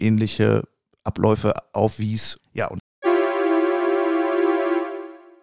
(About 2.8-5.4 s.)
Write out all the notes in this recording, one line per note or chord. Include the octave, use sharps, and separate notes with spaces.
E4 F4 G4 C#5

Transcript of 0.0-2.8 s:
ähnliche Abläufe aufwies. Ja, und